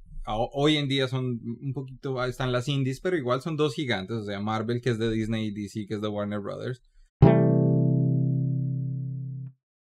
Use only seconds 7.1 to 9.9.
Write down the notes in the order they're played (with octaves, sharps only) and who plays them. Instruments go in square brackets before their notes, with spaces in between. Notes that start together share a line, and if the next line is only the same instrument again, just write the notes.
[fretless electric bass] C3 E3 G3 A3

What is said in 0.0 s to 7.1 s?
Hoy en día son un poquito, están las indies, pero igual son dos gigantes, o sea, Marvel que es de Disney y DC que es de Warner Brothers.